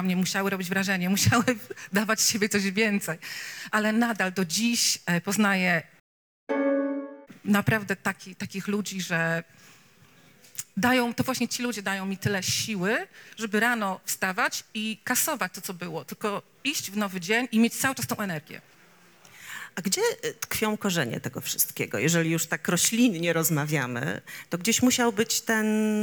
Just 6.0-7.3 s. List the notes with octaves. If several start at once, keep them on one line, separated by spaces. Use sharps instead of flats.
C#4 D4 A4 C#5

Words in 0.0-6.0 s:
mnie musiały robić wrażenie, musiały dawać z siebie coś więcej. Ale nadal do dziś e, poznaję